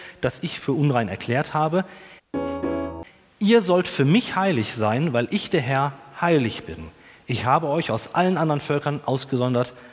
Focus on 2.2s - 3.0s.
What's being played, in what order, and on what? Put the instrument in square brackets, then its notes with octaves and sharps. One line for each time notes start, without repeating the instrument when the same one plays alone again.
[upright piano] E2 [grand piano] C#4
[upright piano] E2 [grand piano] C#4 E4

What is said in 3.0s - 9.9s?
Ihr sollt für mich heilig sein, weil ich der Herr heilig bin. Ich habe euch aus allen anderen Völkern ausgesondert,